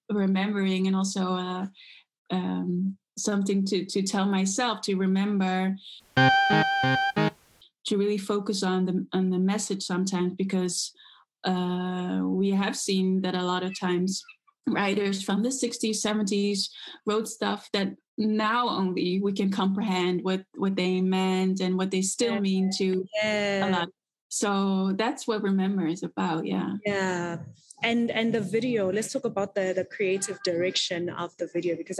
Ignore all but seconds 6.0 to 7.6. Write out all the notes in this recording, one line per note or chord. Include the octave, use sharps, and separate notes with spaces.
C3 G5
D#3 G#3
C3
D#3 G#3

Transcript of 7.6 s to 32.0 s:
to really focus on the on the message sometimes because uh, we have seen that a lot of times writers from the 60s 70s wrote stuff that now only we can comprehend what what they meant and what they still mean to yeah. a lot. So that's what remember is about yeah. Yeah. And and the video let's talk about the the creative direction of the video because